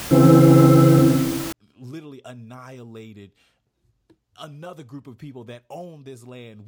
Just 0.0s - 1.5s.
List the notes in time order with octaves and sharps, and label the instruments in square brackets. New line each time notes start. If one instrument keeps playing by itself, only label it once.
[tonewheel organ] C#3 E3 C4